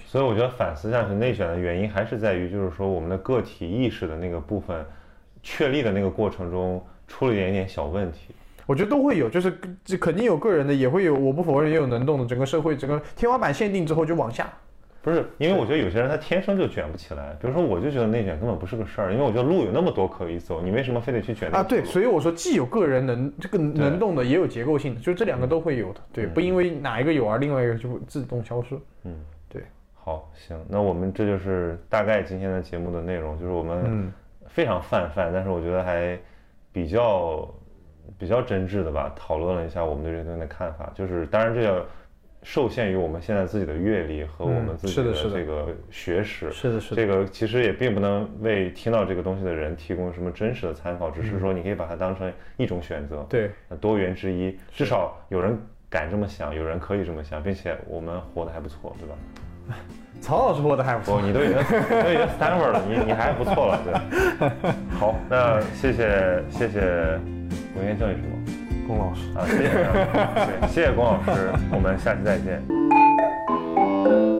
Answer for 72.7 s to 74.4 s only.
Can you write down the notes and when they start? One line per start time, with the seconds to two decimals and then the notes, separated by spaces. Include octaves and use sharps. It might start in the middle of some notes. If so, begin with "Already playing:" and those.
Already playing: D3 E4
72.91 A5
73.18 E5
73.48 E2 C6
73.76 G2 G5
74.05 A2 C5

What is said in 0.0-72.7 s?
所以我觉得反思下去，内卷的原因还是在于，就是说我们的个体意识的那个部分确立的那个过程中出了一点点小问题。我觉得都会有，就是这肯定有个人的，也会有，我不否认也有能动的。整个社会整个天花板限定之后就往下。不是，因为我觉得有些人他天生就卷不起来。比如说，我就觉得内卷根本不是个事儿，因为我觉得路有那么多可以走，你为什么非得去卷啊，对，所以我说既有个人能这个能动的，也有结构性的，就这两个都会有的。对，不因为哪一个有而另外一个就会自动消失。嗯，对，好，行，那我们这就是大概今天的节目的内容，就是我们嗯非常泛泛，但是我觉得还比较比较真挚的吧，讨论了一下我们对这个东西的看法。就是当然这要受限于我们现在自己的阅历和我们自己的这个学识。是的是的这个其实也并不能为听到这个东西的人提供什么真实的参考，只是说你可以把它当成一种选择。对，那多元之一，至少有人敢这么想，有人可以这么想，并且我们活得还不错，对吧？曹老师活得还不不，错。你都已经你 都已经 Stanford 了，你你还不错了，对。好，那谢谢谢谢，我应该叫你什么？龚老师啊，谢谢，对，谢谢龚老师，我们下期再见。